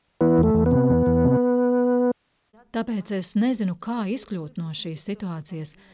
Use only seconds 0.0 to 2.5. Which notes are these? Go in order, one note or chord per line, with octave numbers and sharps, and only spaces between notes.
E3 B3
E2
A3
E2
B3
C3
E2
E2
C3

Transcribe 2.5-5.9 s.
Tāpēc es nezinu, kā izkļūt no šīs situācijas,